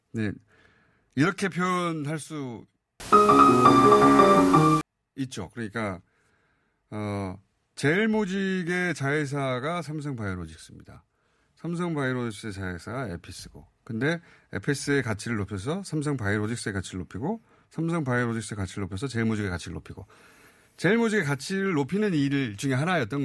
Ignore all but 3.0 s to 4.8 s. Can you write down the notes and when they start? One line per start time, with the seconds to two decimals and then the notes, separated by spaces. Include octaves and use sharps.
3.12 G#3 D#6
3.29 C#2 D6
3.39 D#6
3.48 B2
3.65 C#2 D6
3.84 G#3
3.92 D6
4.01 C#2
4.19 G3 D6
4.36 F#2
4.53 D#3 D6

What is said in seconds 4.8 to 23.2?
있죠. 그러니까, 어, 제일 모직의 자회사가 삼성 바이오로직스입니다. 삼성 바이오로직스의 자회사가 에피스고. 근데 에피스의 가치를 높여서 삼성 바이오로직스의 가치를 높이고, 삼성 바이오로직스의 가치를 높여서 제일 모직의 가치를 높이고, 제일 모직의 가치를 높이는 일 중에 하나였던